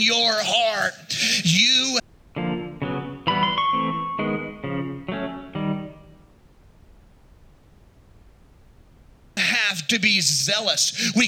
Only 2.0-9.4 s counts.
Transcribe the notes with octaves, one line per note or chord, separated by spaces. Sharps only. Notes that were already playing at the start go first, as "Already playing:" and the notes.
D3 F3 A#3
C#3 F#3 B3
E3 G3 B3 B5
C6
C#6
E3 A3 C4
D#3 G#3 B3
C#3 F3
F#3 A3 C#4
D#3 G3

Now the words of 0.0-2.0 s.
your heart. You